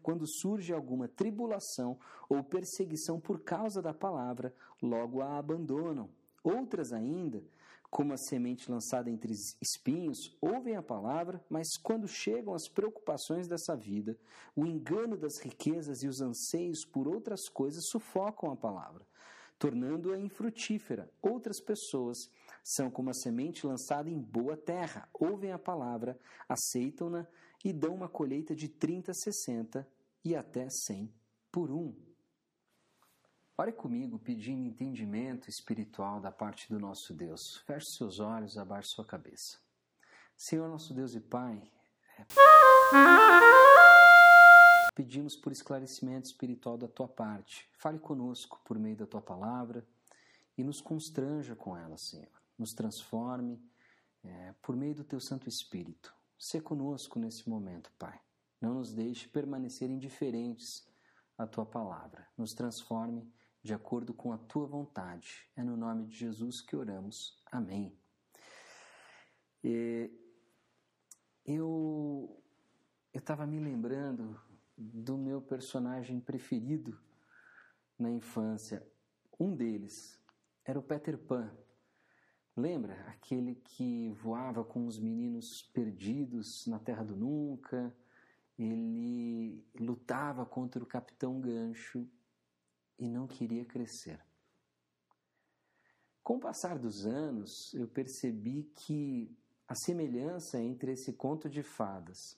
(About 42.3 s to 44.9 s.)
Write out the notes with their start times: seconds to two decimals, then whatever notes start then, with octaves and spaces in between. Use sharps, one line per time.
42.38 C#5
42.46 D#5
42.62 C5
42.93 C#4
43.06 F4
43.18 A4
43.29 F4
43.41 A#4
43.53 C5
43.65 C#5
43.77 F5